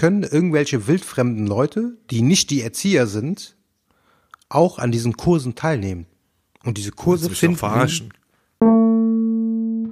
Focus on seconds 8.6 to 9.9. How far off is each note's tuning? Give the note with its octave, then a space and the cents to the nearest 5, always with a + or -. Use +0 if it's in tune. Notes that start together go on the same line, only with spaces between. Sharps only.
A3 +40